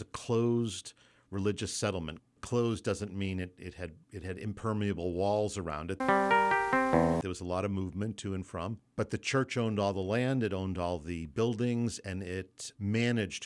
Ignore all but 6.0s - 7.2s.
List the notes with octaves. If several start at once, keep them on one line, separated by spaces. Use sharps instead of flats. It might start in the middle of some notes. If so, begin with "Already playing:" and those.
Already playing: C4
G3
A#4
G4
C4
E2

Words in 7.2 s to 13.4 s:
There was a lot of movement to and from. But the church owned all the land, it owned all the buildings, and it managed